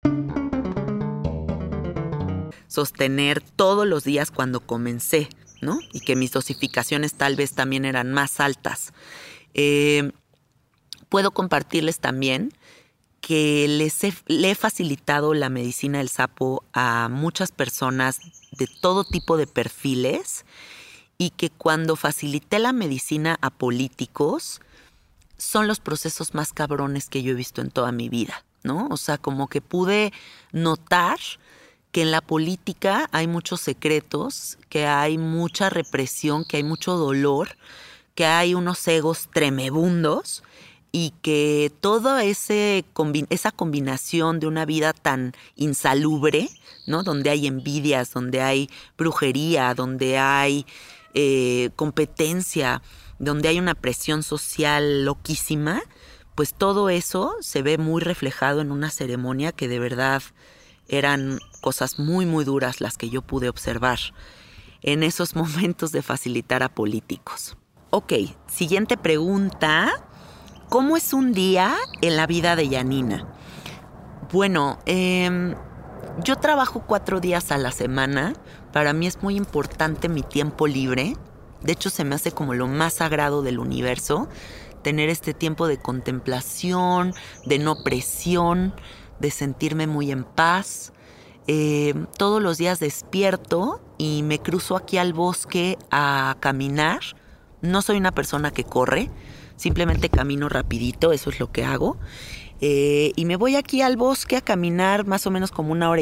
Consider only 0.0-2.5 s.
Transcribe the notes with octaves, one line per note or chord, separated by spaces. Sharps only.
C#3 D4
D2
C#4
D2 C4
F#3
C#3 G3
G#3
D3
D#2
D#2 G3
F#3
D3 G3
F3
D3 E3
D3
F#2
D#3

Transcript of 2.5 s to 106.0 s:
sostener todos los días cuando comencé, ¿no? Y que mis dosificaciones tal vez también eran más altas. Eh, puedo compartirles también que les he, le he facilitado la medicina del sapo a muchas personas de todo tipo de perfiles y que cuando facilité la medicina a políticos son los procesos más cabrones que yo he visto en toda mi vida, ¿no? O sea, como que pude notar que en la política hay muchos secretos, que hay mucha represión, que hay mucho dolor, que hay unos egos tremebundos y que toda ese, esa combinación de una vida tan insalubre, ¿no? Donde hay envidias, donde hay brujería, donde hay eh, competencia, donde hay una presión social loquísima, pues todo eso se ve muy reflejado en una ceremonia que de verdad eran cosas muy, muy duras las que yo pude observar en esos momentos de facilitar a políticos. Ok, siguiente pregunta. ¿Cómo es un día en la vida de Yanina? Bueno, em, yo trabajo cuatro días a la semana. Para mí es muy importante mi tiempo libre. De hecho, se me hace como lo más sagrado del universo. Tener este tiempo de contemplación, de no presión, de sentirme muy en paz. Em, todos los días despierto y me cruzo aquí al bosque a caminar. No soy una persona que corre, simplemente camino rapidito, eso es lo que hago. Eh, y me voy aquí al bosque a caminar más o menos como una hora